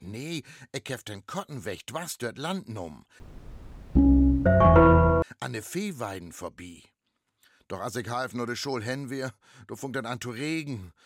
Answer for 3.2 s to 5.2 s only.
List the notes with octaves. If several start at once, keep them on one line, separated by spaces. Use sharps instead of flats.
C2 C4 C#4
F#2 C5 E5
F1 E2 E5 G#5 C#6
E4 B4 B5